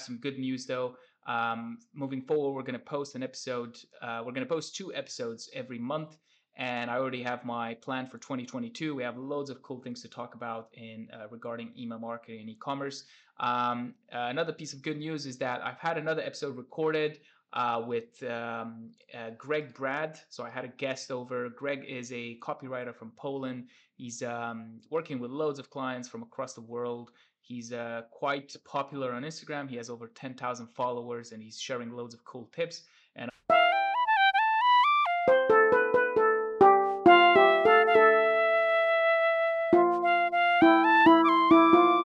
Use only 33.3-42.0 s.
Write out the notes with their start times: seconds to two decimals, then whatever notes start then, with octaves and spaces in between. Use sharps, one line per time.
33.50 E5 F5
33.72 G5
33.95 B5
34.07 A5
34.17 G5
34.34 G5
34.39 A5
34.61 B5
34.84 D6
35.06 F5
35.28 C5
35.50 A4
35.72 B4
35.94 B4
36.16 A4
36.61 G4
37.06 F4 F5
37.36 G4 E5
37.65 A4 F5
37.87 F5
37.95 A4 E5
39.73 F4
40.03 F5
40.32 F5
40.61 E4 G5
40.84 A5
41.06 E4 B5
41.24 D6
41.29 C6
41.51 E4 D6
41.73 F4